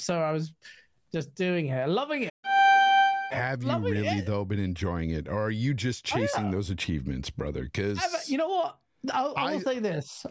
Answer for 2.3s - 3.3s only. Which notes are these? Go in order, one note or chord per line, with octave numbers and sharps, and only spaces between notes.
G5